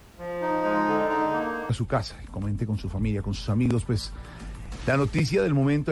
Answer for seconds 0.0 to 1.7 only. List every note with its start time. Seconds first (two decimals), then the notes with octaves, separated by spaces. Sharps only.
0.18 F3
0.41 D#4
0.64 G#3
0.87 D3
1.09 D#4
1.32 A#3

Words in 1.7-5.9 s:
a su casa y comente con su familia, con sus amigos. Pues la noticia del momento,